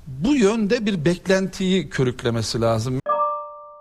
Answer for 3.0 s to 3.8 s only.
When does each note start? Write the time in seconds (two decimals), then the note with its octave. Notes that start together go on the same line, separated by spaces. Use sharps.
3.06 D5
3.09 D6
3.12 A#5